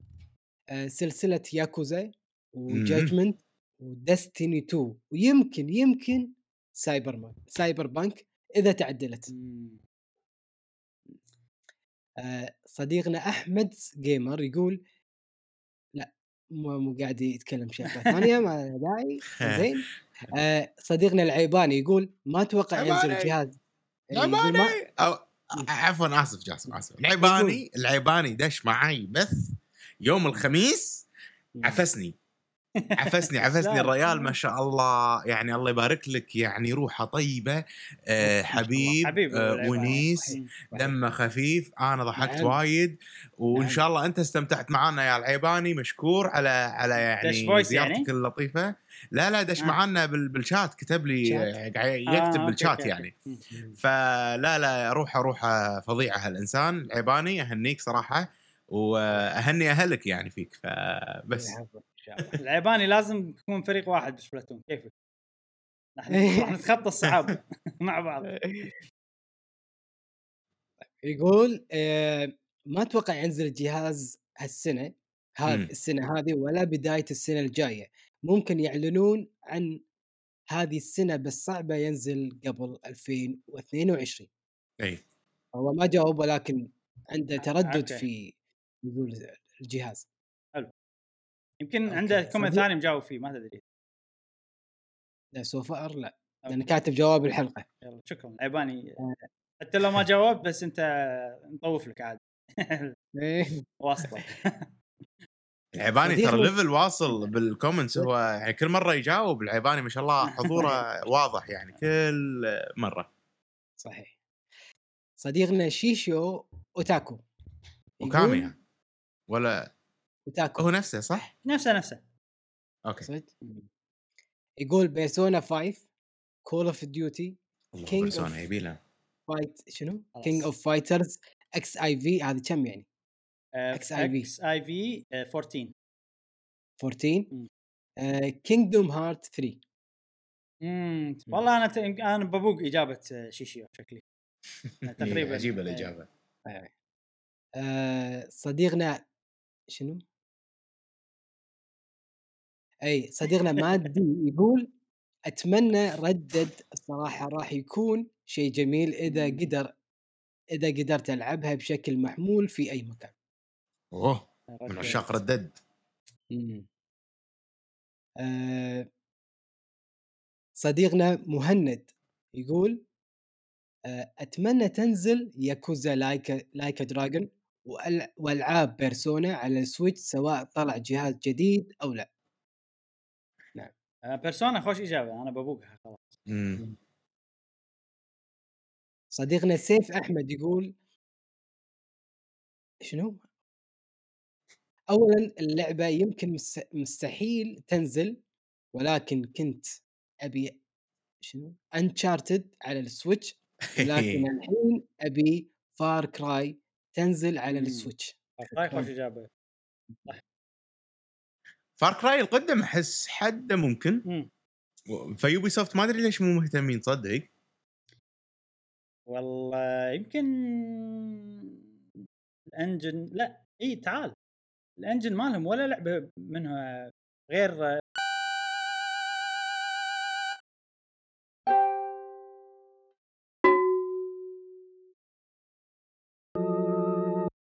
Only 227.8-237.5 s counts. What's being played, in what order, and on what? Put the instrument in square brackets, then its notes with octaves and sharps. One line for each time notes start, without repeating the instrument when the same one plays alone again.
[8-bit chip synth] G5 F#6
[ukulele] G4 C5 G5
[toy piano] F#4
[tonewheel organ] F3 F#3 A4 D#5